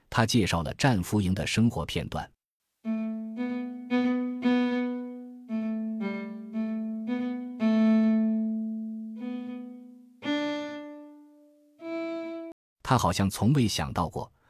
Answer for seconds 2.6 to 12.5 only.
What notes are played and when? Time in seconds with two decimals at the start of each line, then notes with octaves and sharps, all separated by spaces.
2.85 A3
3.37 B3
3.91 B3
4.43 B3
5.49 A3
6.01 G3
6.54 A3
7.08 B3
7.60 A3
9.18 B3
10.24 D4
11.82 E4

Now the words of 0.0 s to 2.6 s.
他介绍了战俘营的生活片段。